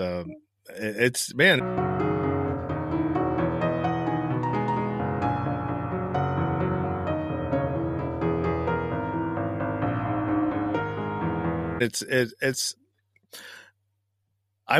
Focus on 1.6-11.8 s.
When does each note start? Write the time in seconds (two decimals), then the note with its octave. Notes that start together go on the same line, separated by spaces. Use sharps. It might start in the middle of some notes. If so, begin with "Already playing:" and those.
Already playing: B1 F#3
1.77 F#1 F#4
2.00 D#3 G#4
2.23 F#2 G#4
2.46 E1
2.69 D#2 D#4
2.91 D#3 E4
3.15 E1 F#4
3.38 E2 C#5
3.61 E2 D#5
3.84 E2 F#5
4.07 D#3 G#5
4.30 B2
4.43 A#5
4.53 G#3 G#5
4.68 A#5
4.77 G#3
4.99 F#1
5.22 A#1 G#5
5.46 A#1
5.69 A#1
5.92 F#3
6.14 F#1 F#5
6.37 E2
6.60 F#3
6.83 F#1
7.07 D#2 D#5
7.29 E1
7.52 C#3 C#5
7.75 E3
7.99 E1 E4
8.21 E2 G#4
8.44 E2 G#4
8.67 E2 A#4
8.91 G#1
9.13 E3
9.36 G#1
9.60 G#1
9.82 A#1
10.06 G#2
10.28 G#2
10.51 G#2
10.74 D#3 A#4
10.97 G#3
11.21 E2
11.44 E2